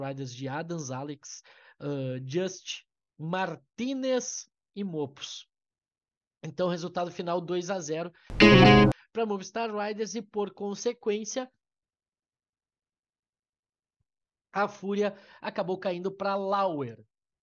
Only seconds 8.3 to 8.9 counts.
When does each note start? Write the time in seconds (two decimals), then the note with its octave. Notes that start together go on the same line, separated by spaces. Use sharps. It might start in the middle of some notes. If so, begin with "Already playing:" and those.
8.41 A2 G#3
8.51 C3
8.54 F#3
8.62 G#2
8.65 G#3